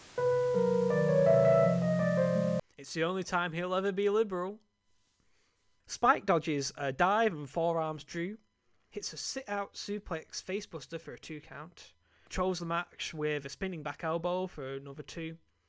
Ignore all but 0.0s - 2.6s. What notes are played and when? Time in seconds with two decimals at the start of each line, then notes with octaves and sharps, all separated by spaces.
0.18 C3 B4
0.54 F#3 A#4
0.90 D#3 D5
1.08 C#5
1.26 C3 E5
1.45 E5
1.63 F3 D#5
1.82 D#5
1.99 G#3 D5
2.17 C5
2.35 G#3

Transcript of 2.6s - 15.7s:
It's the only time he'll ever be liberal. Spike dodges a dive and forearms Drew, hits a sit out suplex facebuster for a two count, trolls the match with a spinning back elbow for another two,